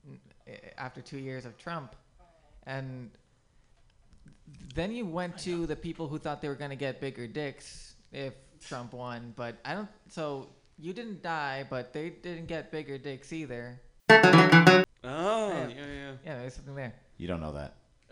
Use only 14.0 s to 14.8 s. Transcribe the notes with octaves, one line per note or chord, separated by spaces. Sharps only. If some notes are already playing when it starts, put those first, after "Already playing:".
A3
F#3
E3
F#3
E3
F#3